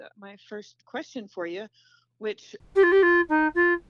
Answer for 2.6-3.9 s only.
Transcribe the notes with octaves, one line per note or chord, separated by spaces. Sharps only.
G4
F4
G4
F4
D#4
F4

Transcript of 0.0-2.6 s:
my first question for you, which